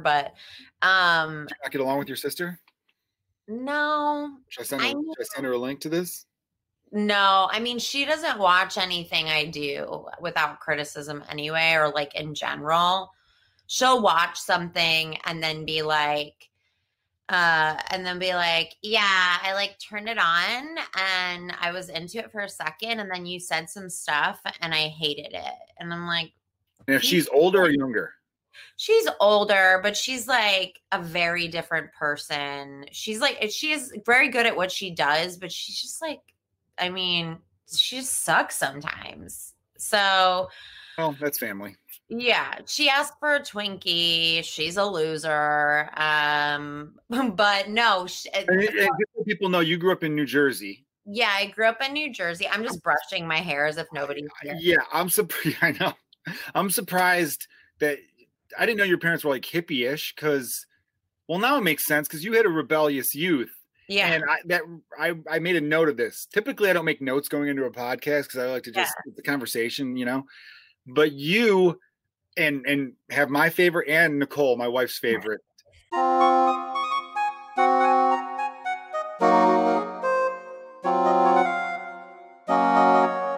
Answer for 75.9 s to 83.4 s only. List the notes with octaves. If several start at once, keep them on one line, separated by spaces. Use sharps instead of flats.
C4 F4 A#5
C#6
D#6
C#6
D#6
C#6
G#5
C4 F#4 F#5
F#5
G#5
A#5
G#5
F#5
D#5
F#3 A#3 D#4 F#4 A#4
F#4
A#4
G#4
C5
F#3 C4 F4 C#5
D#5
C#5
F#5
F5
F#3 A#3 C#4 F#4 D#5
D#5
D#5
C#5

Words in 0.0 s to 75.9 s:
But um, Did not get along with your sister? no, Should I send her, I should I send her a link to this? no. I mean, she doesn't watch anything I do without criticism anyway, or like in general. She'll watch something and then be like, uh, and then be like, yeah, I like turned it on and I was into it for a second, and then you said some stuff and I hated it. And I'm like, And if she's older or younger, she's older, but she's like a very different person. She's like, she is very good at what she does, but she's just like, I mean, she just sucks sometimes. So, oh, that's family. yeah, she asked for a Twinkie. She's a loser. Um, but no, she, And, and just so people know you grew up in New Jersey. yeah, I grew up in New Jersey. I'm just brushing my hair as if nobody's here. Yeah, I'm surprised. I know. I'm surprised that I didn't know your parents were like hippie-ish. Because, well, now it makes sense because you had a rebellious youth, Yeah. and I that I I made a note of this. Typically, I don't make notes going into a podcast because I like to just it's a conversation, you know. But you and and have my favorite and Nicole, my wife's favorite.